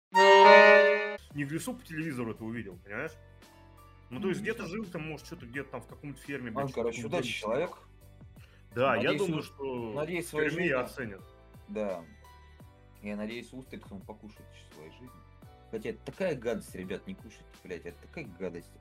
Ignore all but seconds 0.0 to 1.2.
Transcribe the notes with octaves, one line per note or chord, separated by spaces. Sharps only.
G3 A#5
G#3 D5